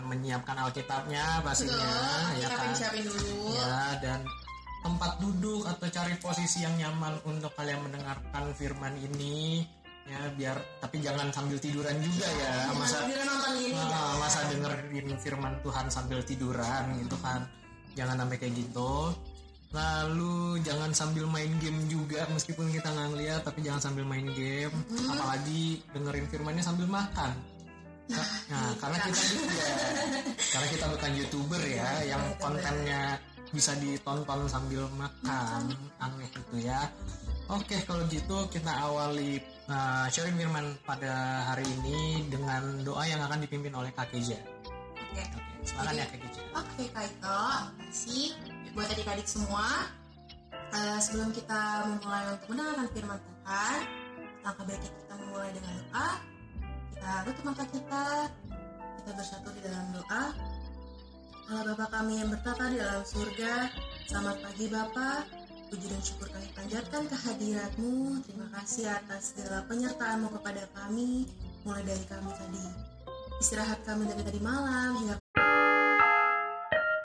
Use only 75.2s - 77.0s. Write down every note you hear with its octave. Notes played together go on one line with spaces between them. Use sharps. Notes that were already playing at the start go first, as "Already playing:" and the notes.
D4 G#4 B4 F6
F5 A5 E6
D#5 F6